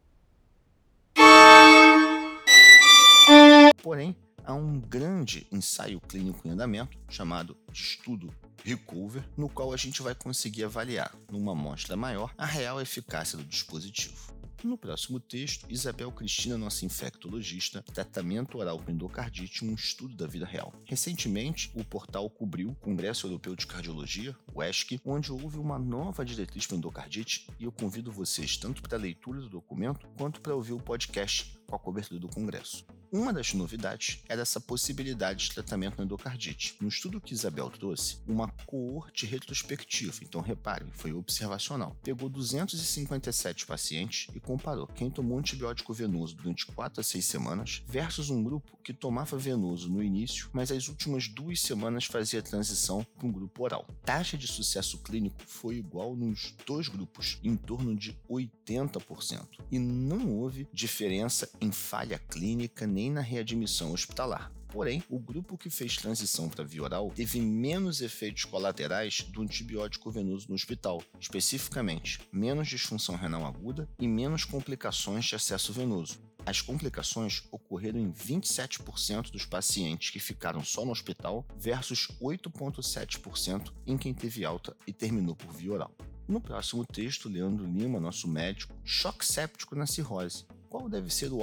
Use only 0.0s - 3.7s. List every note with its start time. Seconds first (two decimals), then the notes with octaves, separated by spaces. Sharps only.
1.18 D#4 A4 C#6
2.48 B6
2.83 D6
3.30 D4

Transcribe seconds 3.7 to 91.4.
Porém, há um grande ensaio clínico em andamento, chamado de estudo Recover, no qual a gente vai conseguir avaliar, numa amostra maior, a real eficácia do dispositivo. No próximo texto, Isabel Cristina, nossa infectologista, tratamento oral com endocardite, um estudo da vida real. Recentemente, o portal cobriu o Congresso Europeu de Cardiologia, o ESC, onde houve uma nova diretriz para endocardite e eu convido vocês tanto para a leitura do documento quanto para ouvir o podcast com a cobertura do Congresso. Uma das novidades era essa possibilidade de tratamento na endocardite. No estudo que Isabel trouxe, uma coorte retrospectiva, então reparem, foi observacional, pegou 257 pacientes e comparou quem tomou antibiótico venoso durante 4 a 6 semanas versus um grupo que tomava venoso no início, mas as últimas duas semanas fazia transição para um grupo oral. Taxa de sucesso clínico foi igual nos dois grupos, em torno de 80%, e não houve diferença em falha clínica nem nem na readmissão hospitalar. Porém, o grupo que fez transição para via oral teve menos efeitos colaterais do antibiótico venoso no hospital, especificamente menos disfunção renal aguda e menos complicações de acesso venoso. As complicações ocorreram em 27% dos pacientes que ficaram só no hospital versus 8,7% em quem teve alta e terminou por via oral. No próximo texto, Leandro Lima, nosso médico, choque séptico na cirrose qual deve ser o